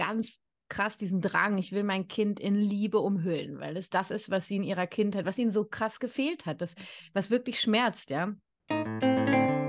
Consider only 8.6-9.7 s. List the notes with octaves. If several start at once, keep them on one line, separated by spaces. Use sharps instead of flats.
A2 D#4
A2
A2 C4
A2
C#4
D3 C4
D3